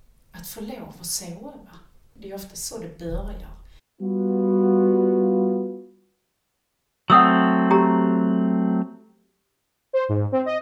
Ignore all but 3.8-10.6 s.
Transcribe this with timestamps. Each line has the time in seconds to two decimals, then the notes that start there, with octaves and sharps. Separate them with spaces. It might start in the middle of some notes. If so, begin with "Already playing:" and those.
4.01 G3 B3 F4 F#4
7.10 F#3 A3 C4 F#5 D#6 E6
7.71 G4 A#5
9.93 C5
10.09 G#2
10.32 C4
10.46 D#5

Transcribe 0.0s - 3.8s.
att få lov att sova. Det är ofta så det börjar.